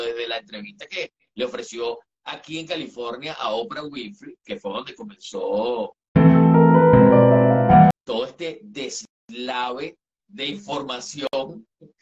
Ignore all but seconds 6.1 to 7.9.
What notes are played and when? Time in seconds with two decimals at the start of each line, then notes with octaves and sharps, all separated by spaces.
6.16 E3 A3 C4 A4
6.35 A4
6.54 A#4
6.74 B4
6.93 B2 G#3 C4 C5
7.12 D5
7.31 E5
7.50 F5
7.69 E3 G3 A#3 F#5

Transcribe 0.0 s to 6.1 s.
desde la entrevista que le ofreció aquí en California a Oprah Winfrey, que fue donde comenzó